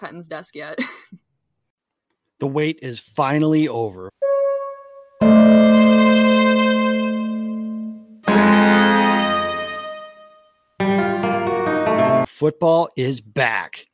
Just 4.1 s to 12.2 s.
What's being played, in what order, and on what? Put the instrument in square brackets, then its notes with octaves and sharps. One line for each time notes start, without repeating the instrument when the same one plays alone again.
[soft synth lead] C#5
[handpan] A3 D5 D#5 [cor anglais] C5
[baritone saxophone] F2 [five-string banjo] G#3 [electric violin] D#5
[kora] G3
F4
A#3
F#4
D#4
A3
C3